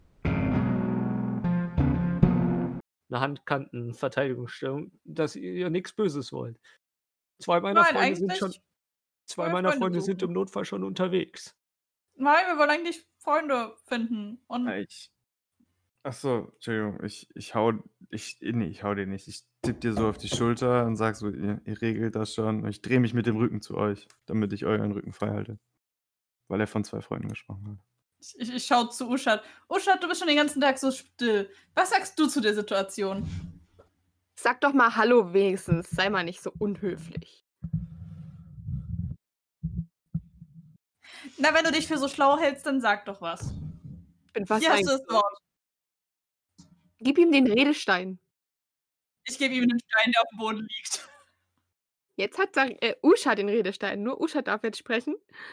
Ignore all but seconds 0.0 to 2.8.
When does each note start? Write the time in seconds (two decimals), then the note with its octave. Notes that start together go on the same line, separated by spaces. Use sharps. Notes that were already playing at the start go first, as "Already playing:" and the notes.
0.25 G#1 F2 C#3
0.53 B2 F#3 G#3
1.44 F3
1.77 D#2 C#3 B3
1.94 F3
2.22 C3 F3 A#3 B3